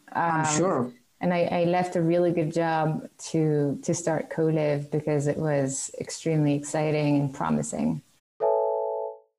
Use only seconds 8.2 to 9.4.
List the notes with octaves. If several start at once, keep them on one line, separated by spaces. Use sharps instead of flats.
A4 B4 C#5 E5 G#5 A5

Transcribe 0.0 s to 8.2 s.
I'm um, sure. and I, I, left a really good job to to start Co-Liv because it was extremely exciting and promising.